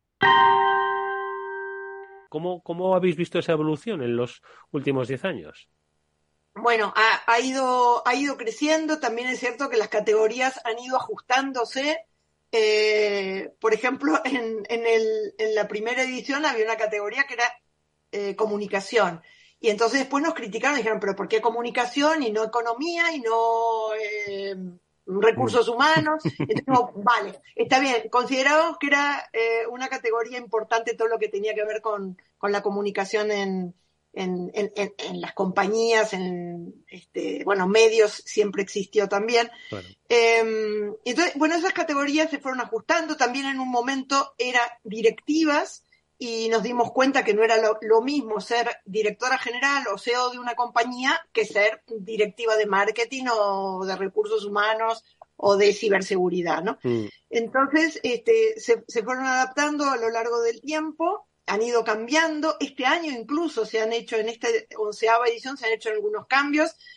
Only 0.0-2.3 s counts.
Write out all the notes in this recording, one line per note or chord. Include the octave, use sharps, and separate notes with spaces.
G4 A#5 C6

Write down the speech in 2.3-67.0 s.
¿Cómo, ¿Cómo habéis visto esa evolución en los últimos diez años? Bueno, ha, ha, ido, ha ido creciendo. También es cierto que las categorías han ido ajustándose. Eh, por ejemplo, en, en, el, en, la primera edición había una categoría que era eh, comunicación. Y entonces después nos criticaron y dijeron, pero ¿por qué comunicación y no economía y no eh, recursos humanos? Entonces, no, vale, está bien. Consideramos que era eh, una categoría importante todo lo que tenía que ver con, con la comunicación en, en, en, en, las compañías, en este, bueno, medios siempre existió también. Bueno. Eh, entonces, bueno, esas categorías se fueron ajustando. También en un momento eran directivas y nos dimos cuenta que no era lo, lo, mismo ser directora general o CEO de una compañía que ser directiva de marketing o de recursos humanos o de ciberseguridad, ¿no? Mm. Entonces, este, se, se fueron adaptando a lo largo del tiempo han ido cambiando. Este año incluso se han hecho, en esta onceava edición, se han hecho algunos cambios.